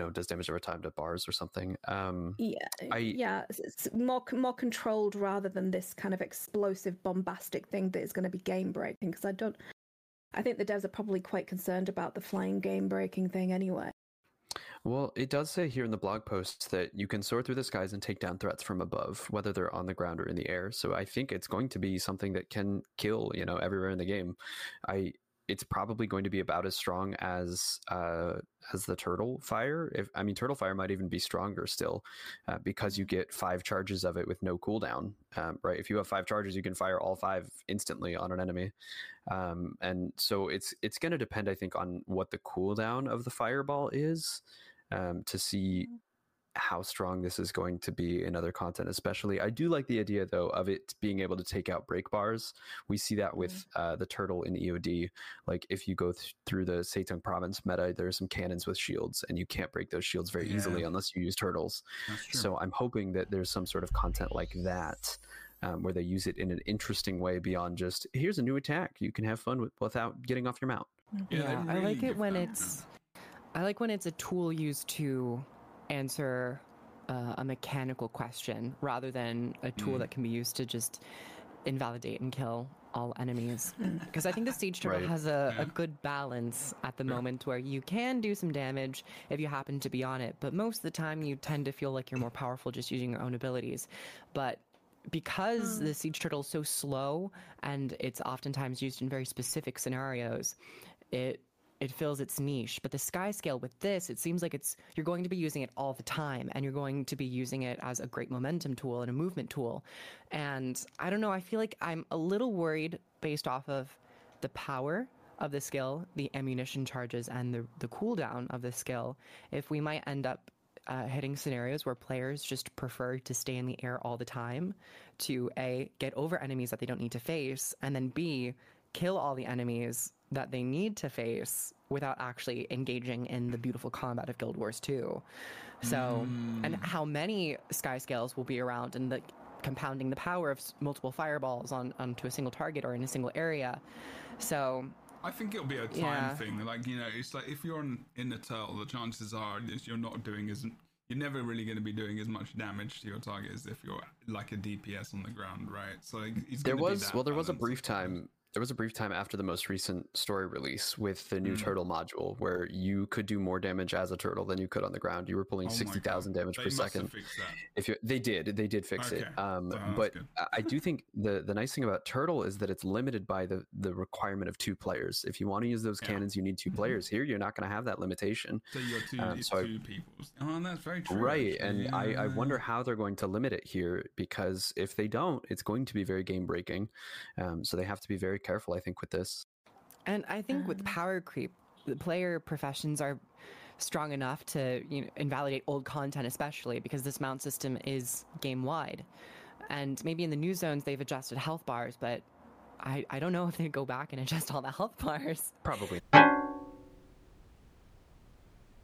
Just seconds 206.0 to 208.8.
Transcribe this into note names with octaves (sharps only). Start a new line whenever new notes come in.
C#4 D4 F#4 B4 C5 G#5